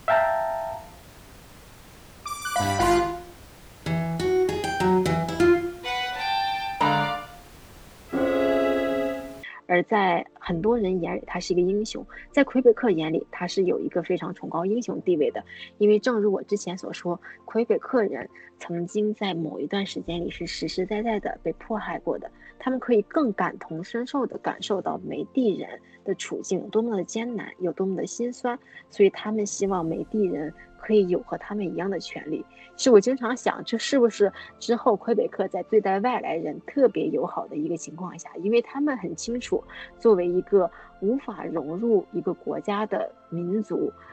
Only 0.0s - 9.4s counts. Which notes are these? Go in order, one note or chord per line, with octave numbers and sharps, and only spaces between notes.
E5 F5 G5 A5 A#5
D6
D6 F#6
G2 F5 B5
G#1 F4 F5 C6 F#6
E3
F#4
G#4
G5
F#3
E3
E4
F4
B4 F#5
G5 A5
D3 G#3 D5 F5 A#5
F2 C4 C#4 G#4 C5 E5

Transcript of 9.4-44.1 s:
而在很多人眼里，他是一个英雄。在魁北克眼里，他是有一个非常崇高英雄地位的。因为正如我之前所说，魁北克人曾经在某一段时间里是实实在在的被迫害过的，他们可以更感同身受的感受到梅地人的处境多么的艰难，有多么的心酸，所以他们希望梅地人。可以有和他们一样的权利。其实我经常想，这是不是之后魁北克在对待外来人特别友好的一个情况下？因为他们很清楚，作为一个无法融入一个国家的民族，